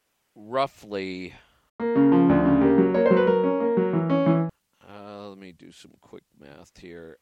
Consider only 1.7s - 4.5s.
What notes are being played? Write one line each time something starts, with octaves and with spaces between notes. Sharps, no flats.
A#3
C#3
F3
D2
C#3
A#3 G4
F#3
A#3 C#5
F#3 C5
B4
F#3 A#4
C#4
A#3
F#3
E3
C#4
E3